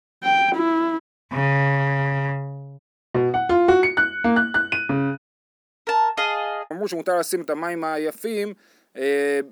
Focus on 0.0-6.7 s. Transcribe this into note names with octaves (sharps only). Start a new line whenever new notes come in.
G5
E4
C#3
B2
F#5
F4
F#4
C#7
F#6
A#3
F#6
F#6
D#7
C#3
A#4 A5
G#4 D#5 F5 A5